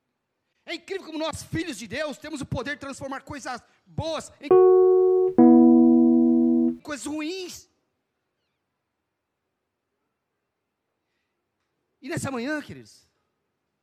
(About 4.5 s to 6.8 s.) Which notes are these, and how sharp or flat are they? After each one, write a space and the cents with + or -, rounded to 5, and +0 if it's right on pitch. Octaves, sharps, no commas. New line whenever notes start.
F#4 +0 A#4 -30
B3 -20 E4 +0